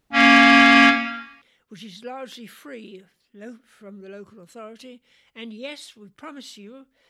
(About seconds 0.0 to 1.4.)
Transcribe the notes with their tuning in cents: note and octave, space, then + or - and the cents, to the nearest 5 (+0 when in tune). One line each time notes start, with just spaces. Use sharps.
A#3 +0 C#4 +0